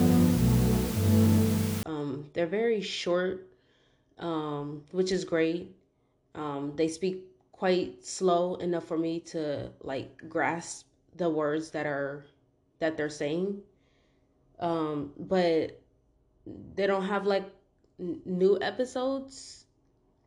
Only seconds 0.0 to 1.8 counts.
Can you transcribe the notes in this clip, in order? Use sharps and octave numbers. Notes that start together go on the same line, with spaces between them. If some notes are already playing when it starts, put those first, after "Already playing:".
Already playing: G1 F2 D3 F3 B3
B1 B2 A3
G1 G2 E3 A3